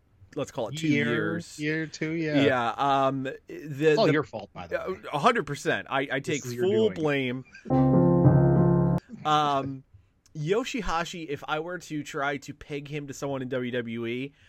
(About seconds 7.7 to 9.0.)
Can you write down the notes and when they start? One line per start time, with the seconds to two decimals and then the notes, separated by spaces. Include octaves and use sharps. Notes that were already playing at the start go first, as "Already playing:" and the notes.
Already playing: C#2 C4
7.93 F3
8.25 C#2
8.56 F3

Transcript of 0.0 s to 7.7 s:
let's call it two Year, years. year two, yeah. Yeah. Um. The, All the- your fault, by the way. a hundred percent. I, I take full blame.